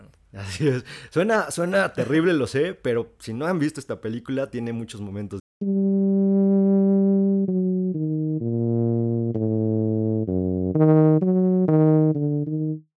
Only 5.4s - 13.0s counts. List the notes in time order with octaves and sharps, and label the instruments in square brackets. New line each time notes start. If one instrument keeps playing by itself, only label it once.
[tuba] G3
F#3
D#3
A#2
A2
F#2
D#3
F#3
D#3
D3
D#3